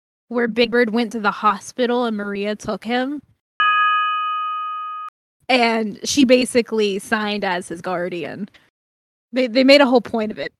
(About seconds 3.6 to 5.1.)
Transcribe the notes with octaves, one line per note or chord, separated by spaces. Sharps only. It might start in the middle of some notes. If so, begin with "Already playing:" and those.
Already playing: D#6 G#6 D#7 F#7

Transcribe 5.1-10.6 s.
and she basically signed as his guardian. They they made a whole point of it.